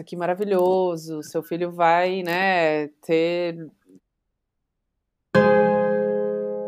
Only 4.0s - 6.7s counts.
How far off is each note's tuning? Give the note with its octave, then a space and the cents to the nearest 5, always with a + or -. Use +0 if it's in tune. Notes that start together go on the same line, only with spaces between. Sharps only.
G#3 +0 G#4 +0 C5 -15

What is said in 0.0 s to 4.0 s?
que maravilhoso, seu filho vai, né, ter